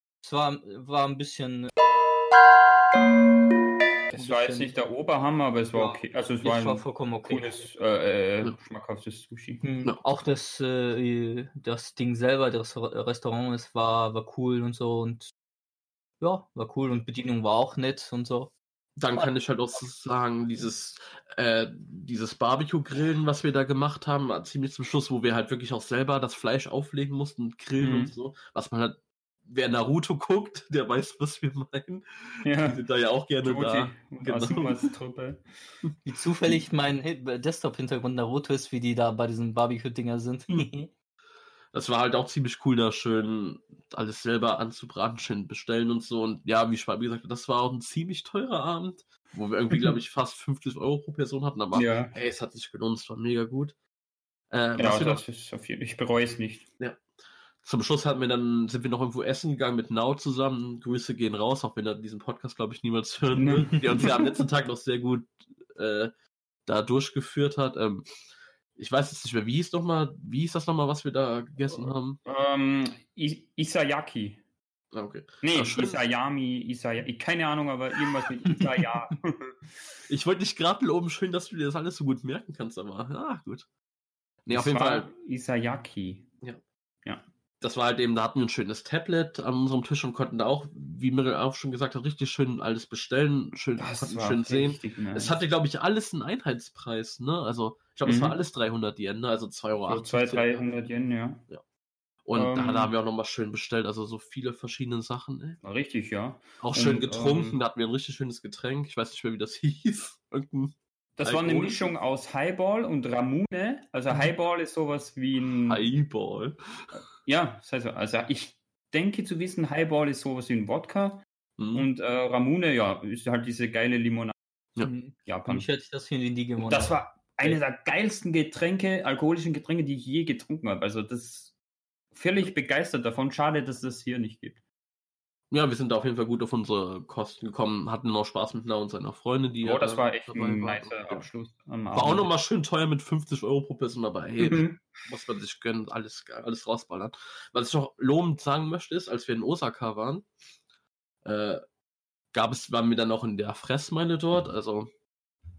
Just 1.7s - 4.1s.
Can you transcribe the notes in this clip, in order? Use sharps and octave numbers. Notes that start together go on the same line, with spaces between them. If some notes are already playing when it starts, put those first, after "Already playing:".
A#4 D#5 B5
F#5 B5 C6 F6 G6 G#6
A#3 C#5 C7
F4
D#5 A6 B6 D7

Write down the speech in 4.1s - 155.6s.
Ein war jetzt nicht der Oberhammer, aber es war Ja. okay. Also es Es war war ein vollkommen okay. cooles, äh, äh, Ja. schmackhaftes Sushi. Hm, Ja. Auch das, äh, das Ding selber, das Re- Restaurant, es war, war cool und so und ja, war cool und Bedienung war auch nett und so. Dann kann ich halt auch so sagen, dieses, äh, dieses Barbecue-Grillen, was wir da gemacht haben, ziemlich zum Schluss, wo wir halt wirklich auch selber das Fleisch auflegen mussten und grillen Mhm. und so, was man halt, wer Naruto guckt, der weiß, was wir meinen. Die Ja. sind da ja auch gerne da. und Genau. Truppe. Wie zufällig mein Hi- Desktop-Hintergrund Naruto ist, wie die da bei diesen Barbecue-Dinger sind. Das war halt auch ziemlich cool, da schön alles selber anzubraten, schön bestellen und so. Und ja, wie Schwab gesagt hat, das war auch ein ziemlich teurer Abend, wo wir irgendwie, glaube ich, fast 50 Euro pro Person hatten, aber Ja. hey, es hat sich gelohnt, es war mega gut. Äh, Ja, was wir noch das ist auf jeden Ich bereue es nicht. Zum Schluss hatten wir dann, sind wir noch irgendwo essen gegangen mit Nau zusammen. Grüße gehen raus, auch wenn er diesen Podcast, glaube ich, niemals hören will. Der uns ja am letzten Tag noch sehr gut äh, da durchgeführt hat. Ähm, ich weiß jetzt nicht mehr, wie hieß noch mal, wie hieß das nochmal, was wir da gegessen haben? Ähm, Isayaki. Ah, okay. Nee, Ah, schön. Isayami, Isayaki. Keine Ahnung, aber irgendwas mit Isaya. Ich wollte dich gerade loben, schön, dass du dir das alles so gut merken kannst, aber ja, gut. Nee, auf Das jeden war Fall, Isayaki. das war halt eben, da hatten wir ein schönes Tablet an unserem Tisch und konnten da auch wie Mirel auch schon gesagt hat, richtig schön alles bestellen, schön, schön sehen. nice. Es hatte, glaube ich, alles einen Einheitspreis, ne? Also, ich glaube, es Mhm. war alles 300 Yen, ne? Also 2,80 Euro. so 200, 300 Yen, ja. Und da, Ähm. da haben wir auch nochmal schön bestellt, also so viele verschiedene Sachen, ey. Richtig, ja. Auch schön Und, getrunken, ähm, da hatten wir ein richtig schönes Getränk. Ich weiß nicht mehr, wie das hieß. Irgendein Das war eine Alkohol? Mischung aus Highball und Ramune. Also Mhm. Highball ist sowas wie ein. Highball. Ja, das heißt, also ich denke zu wissen, Highball ist sowas wie ein Wodka. Hm. Und äh, Ramune, ja, ist halt diese geile Limonade Ja. Mhm. Japan. mich hätte ich das für den Indie gewonnen. Das war eine der geilsten Getränke, alkoholischen Getränke, die ich je getrunken habe. Also das völlig begeistert davon. Schade, dass das hier nicht gibt. Ja, wir sind da auf jeden Fall gut auf unsere Kosten gekommen, hatten noch Spaß mit Nau und seiner Freundin, die Oh, ja das da war echt ein nicer Ja. Abschluss. am War auch Abend. nochmal schön teuer mit 50 Euro pro Person, aber hey, Mhm. muss man sich gönnen, alles, alles rausballern. Was ich noch lobend sagen möchte, ist, als wir in Osaka waren, äh, gab es, waren wir dann auch in der Fressmeile dort, also